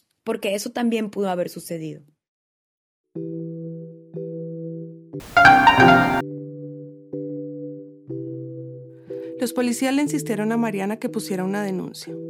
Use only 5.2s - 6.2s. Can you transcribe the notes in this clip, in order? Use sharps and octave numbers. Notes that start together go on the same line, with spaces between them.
F5
C2 G5
A#5
C3 F3 G5
F5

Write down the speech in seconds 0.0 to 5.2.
Porque eso también pudo haber sucedido.